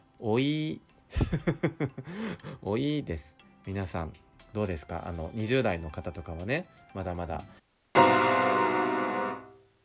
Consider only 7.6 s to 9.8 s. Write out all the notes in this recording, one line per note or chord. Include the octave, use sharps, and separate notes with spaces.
C2 G#2 B2 C5 F5 A#5